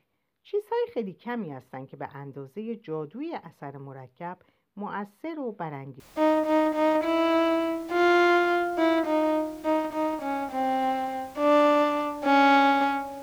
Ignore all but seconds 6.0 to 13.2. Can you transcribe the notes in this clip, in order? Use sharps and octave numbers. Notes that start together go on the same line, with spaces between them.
D#4
D#4
D#4
E4
F4
E4
D#4
D#4
D#4
C#4
C4
D4
C#4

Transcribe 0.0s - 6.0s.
چیزهای خیلی کمی هستند که به اندازه جادوی اثر مرکب مؤثر و